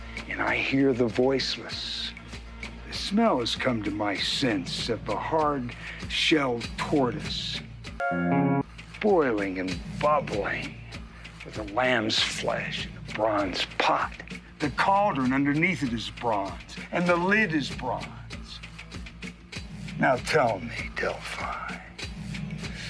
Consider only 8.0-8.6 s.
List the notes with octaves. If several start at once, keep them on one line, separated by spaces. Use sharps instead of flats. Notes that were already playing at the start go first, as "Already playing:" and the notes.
Already playing: C#5 F5
F2
C#3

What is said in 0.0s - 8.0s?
and I hear the voiceless. The smell has come to my sense of a hard shelled tortoise,